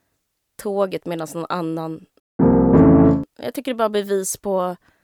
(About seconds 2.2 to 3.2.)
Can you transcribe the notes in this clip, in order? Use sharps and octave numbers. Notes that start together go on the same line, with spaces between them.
C2 C3 F3 A#3
F2 C#3 E3 A3 C#4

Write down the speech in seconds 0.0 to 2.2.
tåget medan någon annan...